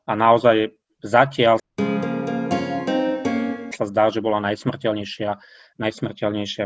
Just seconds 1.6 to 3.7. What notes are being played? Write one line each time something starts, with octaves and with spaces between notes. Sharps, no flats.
C#3 F3 G#3
A#3
A#3
C#4 F4
C4 D#4
A#3 C#4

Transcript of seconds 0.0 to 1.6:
a naozaj zatiaľ